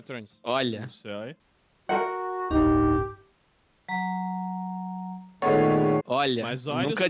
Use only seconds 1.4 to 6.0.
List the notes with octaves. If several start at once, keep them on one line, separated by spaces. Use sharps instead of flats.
F#4 A#4 F#5
D1 G1 D#4 G4
F#3 A#5
A#2 D#3 G#3 A3 B3 G#4 A4 C#5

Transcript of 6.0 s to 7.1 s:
Olha. Mas olha nunca,